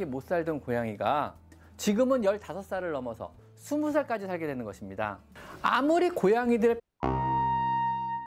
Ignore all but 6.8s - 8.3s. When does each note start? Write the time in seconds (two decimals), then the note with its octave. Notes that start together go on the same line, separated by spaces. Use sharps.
7.03 C2 A#5